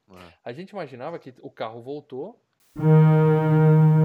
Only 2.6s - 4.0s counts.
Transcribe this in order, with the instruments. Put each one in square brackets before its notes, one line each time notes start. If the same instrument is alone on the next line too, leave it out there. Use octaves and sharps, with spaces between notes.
[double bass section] D#3